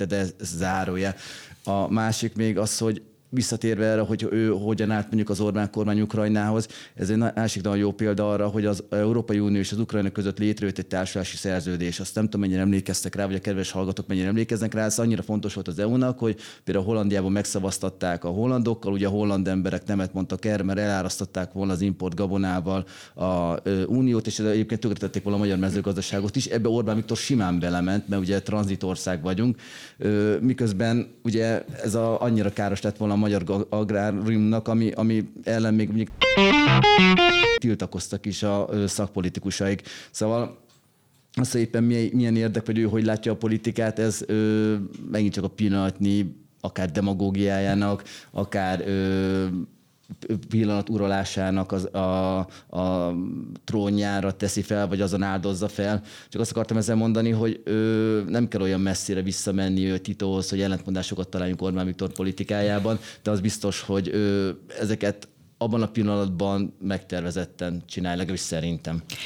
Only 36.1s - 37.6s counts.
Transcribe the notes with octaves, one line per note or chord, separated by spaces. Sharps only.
C5
G3
D4
C2
G#4
F#3
F4
F4
A#4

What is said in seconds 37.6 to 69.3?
tiltakoztak is a szakpolitikusaik. Szóval az, hogy éppen milyen érdek, vagy ő hogy látja a politikát, ez ö, megint csak a pillanatnyi akár demagógiájának, akár ö, pillanat uralásának az, a, a trónjára teszi fel, vagy azon áldozza fel. Csak azt akartam ezzel mondani, hogy ö, nem kell olyan messzire visszamenni ő Titóhoz, hogy ellentmondásokat találjunk Orbán Viktor politikájában, de az biztos, hogy ö, ezeket abban a pillanatban megtervezetten csinálja, legalábbis szerintem.